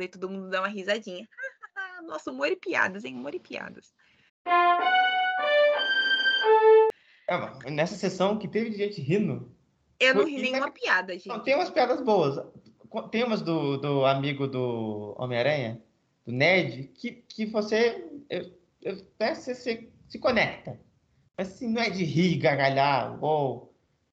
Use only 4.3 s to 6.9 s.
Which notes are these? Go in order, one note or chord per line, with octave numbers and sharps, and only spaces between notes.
F4
F#5
D5
G6
A4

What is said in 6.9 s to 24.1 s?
É, nessa sessão que teve gente rindo, eu não ri nenhuma piada, gente. Não, tem umas piadas boas. Tem umas do, do amigo do Homem-Aranha, do Ned, que, que você, eu, eu, né, você se, se conecta. Mas assim, não é de rir, gargalhar, ou...